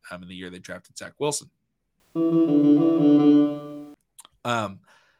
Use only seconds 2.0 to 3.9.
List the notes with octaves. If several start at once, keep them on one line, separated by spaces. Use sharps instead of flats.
E3
E3
D3
D3
E3
D3
D3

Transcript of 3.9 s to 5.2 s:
Um,